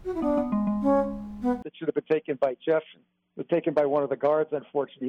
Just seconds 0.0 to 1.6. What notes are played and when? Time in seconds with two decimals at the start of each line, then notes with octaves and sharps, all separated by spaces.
0.04 F#4
0.14 E4
0.22 B3 D4
0.37 B3
0.52 G#3
0.67 G#3
0.82 C#4
1.42 B3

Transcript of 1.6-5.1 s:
that should have been taken by Jeff. It was taken by one of the guards, unfortunately.